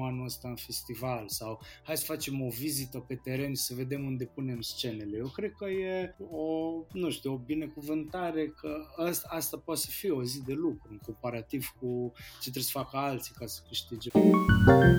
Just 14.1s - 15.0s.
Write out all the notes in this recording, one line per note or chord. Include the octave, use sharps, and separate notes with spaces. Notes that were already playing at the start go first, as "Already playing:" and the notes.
F#3 G#3 A3 D#4 G4
C#6
G1 F#2 A2 F#6
C3 G4 A#4 C#5 F5 A6
C2 F3 G6